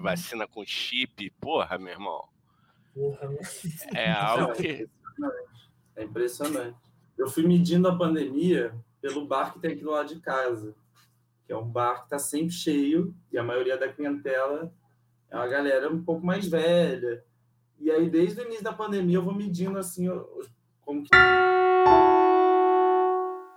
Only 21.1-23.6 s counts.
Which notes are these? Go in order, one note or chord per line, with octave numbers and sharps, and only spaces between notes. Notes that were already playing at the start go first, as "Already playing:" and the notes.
F#4 F6 A6 B6
E4 A5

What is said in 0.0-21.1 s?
Vacina com chip, porra, meu irmão. Porra, é algo que. É impressionante. Eu fui medindo a pandemia pelo bar que tem aqui do lado de casa, que é um bar que está sempre cheio e a maioria da clientela é uma galera um pouco mais velha. E aí, desde o início da pandemia, eu vou medindo assim como que